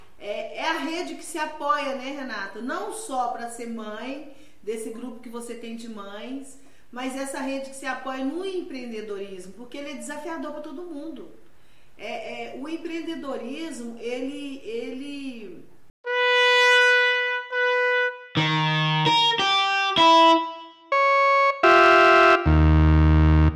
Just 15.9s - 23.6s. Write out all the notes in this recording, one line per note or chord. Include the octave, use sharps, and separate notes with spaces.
B4
B4
D#3
A#4
G4
E4
C#5
F4 G4 E5
D#2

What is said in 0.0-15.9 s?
é, é a rede que se apoia, né, Renata? Não só para ser mãe desse grupo que você tem de mães, mas essa rede que se apoia no empreendedorismo, porque ele é desafiador para todo mundo. É, é, o empreendedorismo, ele, ele